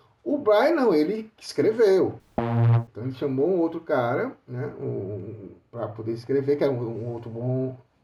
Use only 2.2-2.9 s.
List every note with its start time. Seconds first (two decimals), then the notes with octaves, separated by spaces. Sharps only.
2.38 A#2